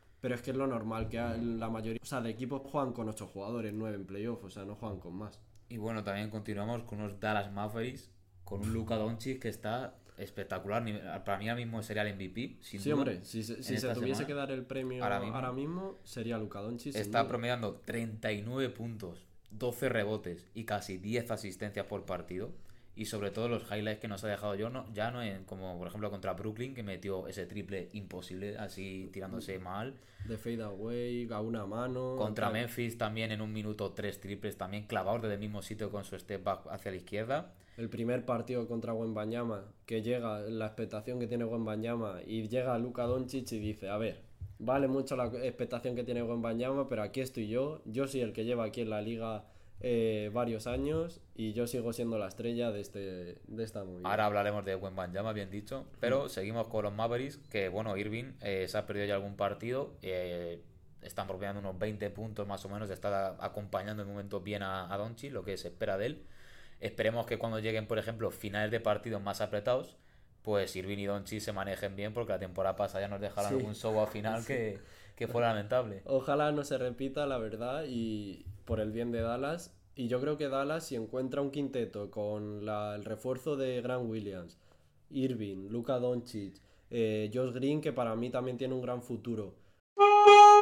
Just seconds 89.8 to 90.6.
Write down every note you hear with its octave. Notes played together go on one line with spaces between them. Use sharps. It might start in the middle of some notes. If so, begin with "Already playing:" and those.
G#4
G#4